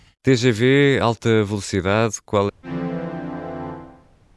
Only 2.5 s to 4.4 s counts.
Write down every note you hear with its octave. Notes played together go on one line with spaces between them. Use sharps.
F2 D3 E3 F3 C4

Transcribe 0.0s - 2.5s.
TGV, alta velocidade, qual